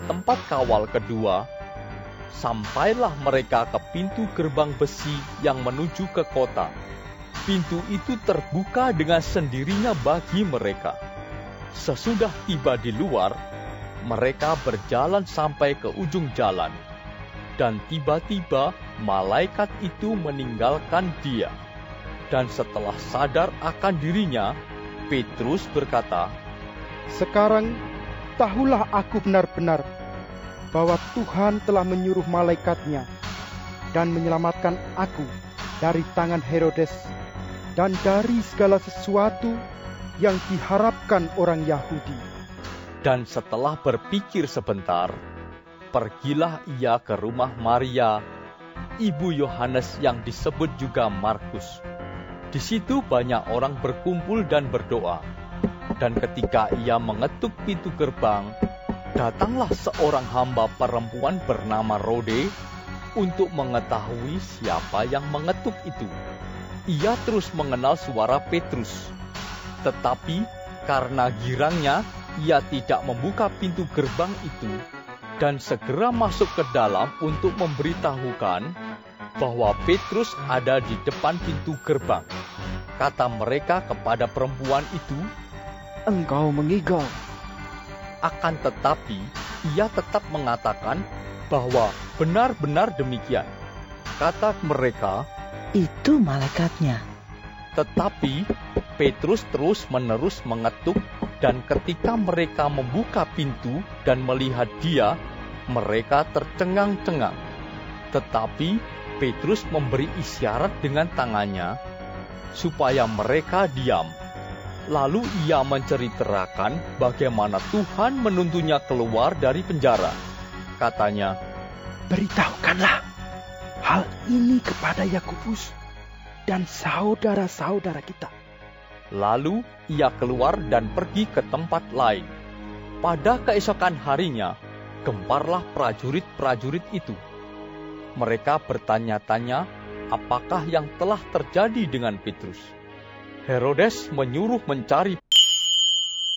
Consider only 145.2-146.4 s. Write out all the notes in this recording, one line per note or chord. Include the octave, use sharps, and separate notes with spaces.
F#7 G7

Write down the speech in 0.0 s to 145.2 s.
tempat kawal kedua, sampailah mereka ke pintu gerbang besi yang menuju ke kota. Pintu itu terbuka dengan sendirinya bagi mereka. Sesudah tiba di luar, mereka berjalan sampai ke ujung jalan, dan tiba-tiba malaikat itu meninggalkan dia. Dan setelah sadar akan dirinya, Petrus berkata, "Sekarang tahulah aku benar-benar bahwa Tuhan telah menyuruh malaikatnya dan menyelamatkan aku dari tangan Herodes dan dari segala sesuatu yang diharapkan orang Yahudi. Dan setelah berpikir sebentar, pergilah ia ke rumah Maria, ibu Yohanes yang disebut juga Markus. Di situ banyak orang berkumpul dan berdoa. Dan ketika ia mengetuk pintu gerbang, datanglah seorang hamba perempuan bernama Rode untuk mengetahui siapa yang mengetuk itu. Ia terus mengenal suara Petrus, tetapi karena girangnya ia tidak membuka pintu gerbang itu dan segera masuk ke dalam untuk memberitahukan bahwa Petrus ada di depan pintu gerbang. Kata mereka kepada perempuan itu, "Engkau mengigau." Akan tetapi, ia tetap mengatakan bahwa benar-benar demikian. Kata mereka, "Itu malaikatnya." Tetapi Petrus terus-menerus mengetuk, dan ketika mereka membuka pintu dan melihat dia, mereka tercengang-cengang. Tetapi Petrus memberi isyarat dengan tangannya supaya mereka diam. Lalu ia menceritakan bagaimana Tuhan menuntunnya keluar dari penjara. Katanya, Beritahukanlah hal ini kepada Yakobus dan saudara-saudara kita. Lalu ia keluar dan pergi ke tempat lain. Pada keesokan harinya, gemparlah prajurit-prajurit itu. Mereka bertanya-tanya apakah yang telah terjadi dengan Petrus. Herodes menyuruh mencari